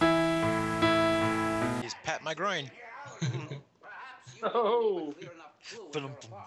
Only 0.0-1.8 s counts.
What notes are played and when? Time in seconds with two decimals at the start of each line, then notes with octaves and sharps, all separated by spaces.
0.01 E3 E4
0.42 A2
0.82 A2 E4
1.21 A2
1.62 B2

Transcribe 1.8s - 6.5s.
He's pat my groin. Oh.